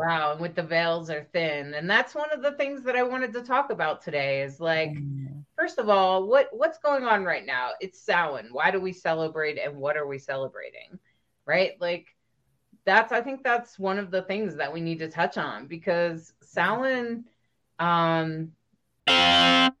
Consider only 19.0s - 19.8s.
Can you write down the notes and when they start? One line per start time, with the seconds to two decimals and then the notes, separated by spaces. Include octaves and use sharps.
19.08 C4 F5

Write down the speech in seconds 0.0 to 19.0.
Wow. And with the veils are thin. And that's one of the things that I wanted to talk about today is like, mm-hmm. first of all, what what's going on right now? It's Samhain. Why do we celebrate and what are we celebrating? Right? Like that's I think that's one of the things that we need to touch on because Samhain um